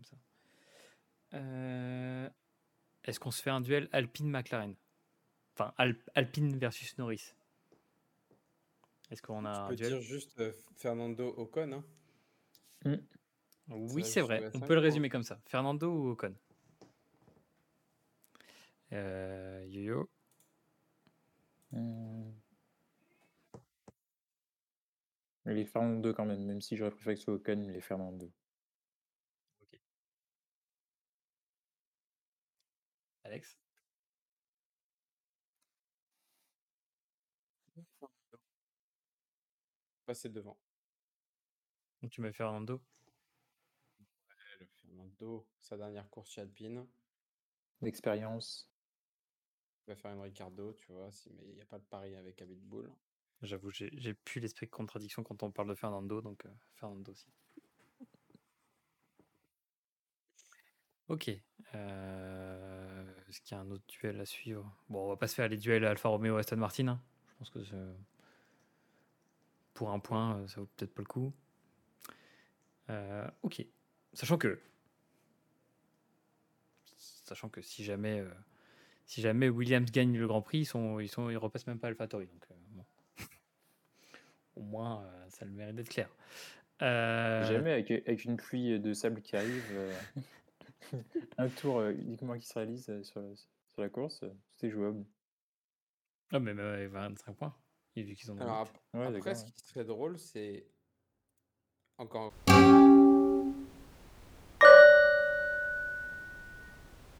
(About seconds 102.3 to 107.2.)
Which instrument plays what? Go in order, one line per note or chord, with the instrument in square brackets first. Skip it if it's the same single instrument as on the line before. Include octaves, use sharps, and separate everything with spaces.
[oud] C#4 G4
[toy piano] C#5 D5 D6 [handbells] F#6 A#6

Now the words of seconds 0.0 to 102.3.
ça. Euh, Est-ce qu'on se fait un duel Alpine-McLaren? Enfin, Al- Alpine versus Norris. Est-ce qu'on a Tu peux duel dire juste euh, Fernando Ocon. Hein. Oui, Ça, c'est vrai. On peut le résumer comme ça. Fernando ou Ocon euh, Yo-yo. Hmm. Les Fernando quand même, même si j'aurais préféré que ce soit Ocon, les Fernando. Alex? Passer devant. Donc, Tu mets Fernando Le Fernando, sa dernière course chez Alpine. L'expérience. Il va faire une Ricardo, tu vois, si, mais il n'y a pas de pari avec David Bull. J'avoue, j'ai plus l'esprit de contradiction quand on parle de Fernando, donc euh, Fernando aussi. Ok. Euh, Est-ce qu'il y a un autre duel à suivre? Bon, on va pas se faire les duels Alfa Romeo Aston Martin. hein. Je pense que c'est- pour un point, euh, ça vaut peut-être pas le coup. Euh, ok. Sachant que. Sachant que si jamais. euh, si jamais Williams gagne le Grand Prix, ils, sont, ils, sont, ils repassent même pas AlphaTauri. Donc, euh, bon. Au moins, ça le mérite d'être clair. Jamais avec, avec une pluie de sable qui arrive, un tour uniquement qui se réalise sur, la- sur la course, tout est jouable. Ah, mais avec 25 points. Et vu qu'ils en ont Alors, huit. ap- Ouais, après, ce qui serait drôle, c'est, encore